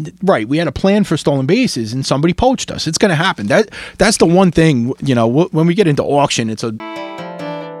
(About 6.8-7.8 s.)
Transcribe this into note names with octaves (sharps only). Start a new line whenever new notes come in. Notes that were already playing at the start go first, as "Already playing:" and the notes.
Already playing: A3 E4
G3
F3
E3 D4